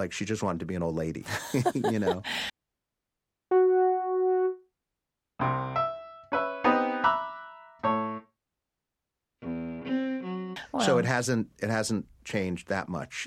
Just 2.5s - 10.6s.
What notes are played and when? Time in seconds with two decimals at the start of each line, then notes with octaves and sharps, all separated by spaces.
3.51 F#4
5.39 C2 C3
5.76 E5
6.32 C#4 B4 E5
6.64 B3 C4 D#4 G4 B4
7.04 E5 A#5 B5 D6 F#6
7.83 A2 C#5
9.41 E2
9.85 C4
10.24 F#3